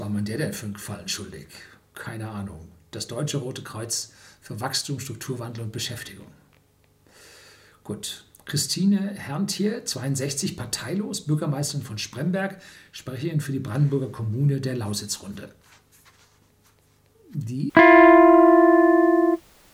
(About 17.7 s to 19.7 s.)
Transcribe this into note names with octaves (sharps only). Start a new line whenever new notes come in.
E4 F4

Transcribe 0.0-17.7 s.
war man der denn für einen Gefallen schuldig? Keine Ahnung. Das Deutsche Rote Kreuz für Wachstum, Strukturwandel und Beschäftigung. Gut. Christine Herrntier, 62, parteilos, Bürgermeisterin von Spremberg, Sprecherin für die Brandenburger Kommune der Lausitzrunde. Die